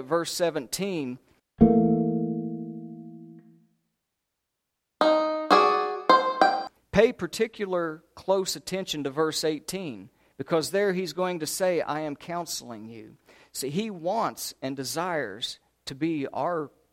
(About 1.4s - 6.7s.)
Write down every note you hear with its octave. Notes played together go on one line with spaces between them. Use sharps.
E3 A3 A#3
D#4
F#4 G#4 D5
C5
G5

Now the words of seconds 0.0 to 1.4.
verse 17,